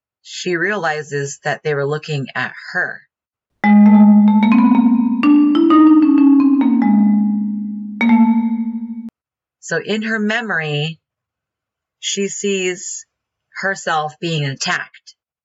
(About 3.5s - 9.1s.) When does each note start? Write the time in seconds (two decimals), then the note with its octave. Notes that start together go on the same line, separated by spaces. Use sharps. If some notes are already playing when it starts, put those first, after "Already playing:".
3.64 G#3
3.86 A3
3.95 G#3
4.28 A3
4.43 A#3
4.52 C4
4.59 B3
4.75 A#3
5.23 D4
5.55 E4
5.70 D#4
5.87 D4
6.02 C#4
6.18 C#4
6.40 C4
6.61 A#3
6.82 G#3
8.01 A#3
8.09 A3